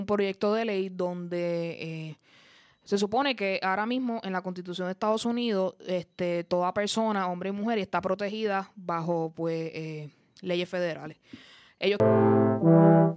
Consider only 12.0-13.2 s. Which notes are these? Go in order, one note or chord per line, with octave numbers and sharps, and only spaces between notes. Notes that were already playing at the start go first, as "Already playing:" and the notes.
Already playing: A2 C3
E3 G3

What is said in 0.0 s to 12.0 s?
proyecto de ley donde eh, se supone que ahora mismo en la Constitución de Estados Unidos, este, toda persona, hombre y mujer, está protegida bajo pues leyes federales. ellos